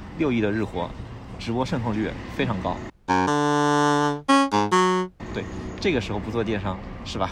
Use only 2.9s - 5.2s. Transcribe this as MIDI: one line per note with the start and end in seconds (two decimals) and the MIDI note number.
3.09 3.27 42
3.27 4.16 50
4.29 4.44 61
4.52 4.66 44
4.72 5.01 54